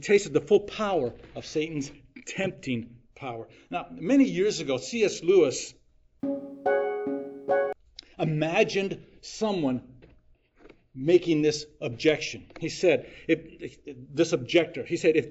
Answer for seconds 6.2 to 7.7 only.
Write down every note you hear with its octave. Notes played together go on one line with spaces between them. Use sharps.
C#4
G#4 C#5 F#5
C#4
G#4 C#5 F#5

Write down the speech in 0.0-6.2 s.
tasted the full power of Satan's tempting power. Now, many years ago, C.S. Lewis